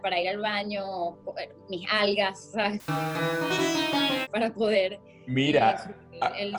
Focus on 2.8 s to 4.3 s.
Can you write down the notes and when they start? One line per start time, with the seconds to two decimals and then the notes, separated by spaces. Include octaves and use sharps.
2.88 D#3
3.15 E3
3.41 D#4
3.50 F#4
3.59 E4
3.75 D#4
3.93 C#4
4.09 C4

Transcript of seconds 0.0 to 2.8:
Para ir al baño, mis algas, ¿sabes?